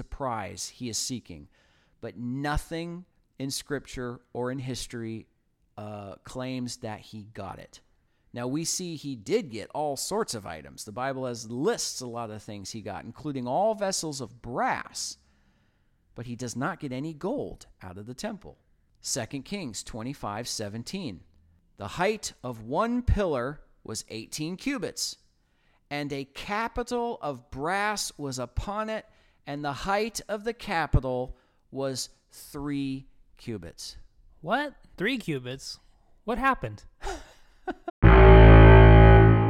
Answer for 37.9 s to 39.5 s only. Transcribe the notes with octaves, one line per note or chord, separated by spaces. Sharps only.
A1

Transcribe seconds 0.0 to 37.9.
a prize he is seeking. But nothing in Scripture or in history uh, claims that he got it. Now, we see he did get all sorts of items. The Bible has lists a lot of things he got, including all vessels of brass, but he does not get any gold out of the temple. 2 Kings 25 17. The height of one pillar was 18 cubits, and a capital of brass was upon it, and the height of the capital was three cubits. What? Three cubits? What happened?